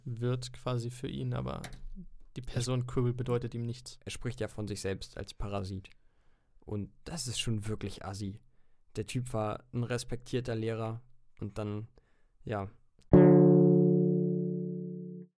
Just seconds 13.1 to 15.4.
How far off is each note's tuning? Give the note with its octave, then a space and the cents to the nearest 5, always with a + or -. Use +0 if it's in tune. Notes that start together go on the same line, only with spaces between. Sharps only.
D3 +0 F#3 -45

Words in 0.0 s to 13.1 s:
Wirt quasi für ihn, aber die Person Quirrell bedeutet ihm nichts. Er spricht ja von sich selbst als Parasit. Und das ist schon wirklich assi. Der Typ war ein respektierter Lehrer und dann, ja,